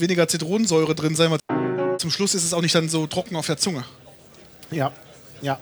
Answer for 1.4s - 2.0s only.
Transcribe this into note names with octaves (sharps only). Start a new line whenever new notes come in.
C3 D#3 F#3
F#3
C#4 F#4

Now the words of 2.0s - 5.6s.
zum Schluss ist es auch nicht dann so trocken auf der Zunge. Ja. Ja,